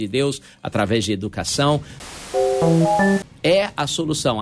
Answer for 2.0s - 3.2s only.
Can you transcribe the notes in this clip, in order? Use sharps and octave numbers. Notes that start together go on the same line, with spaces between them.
G4 C5 F#5
E3
D#5 G#5
G3 A6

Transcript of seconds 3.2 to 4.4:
É a solução.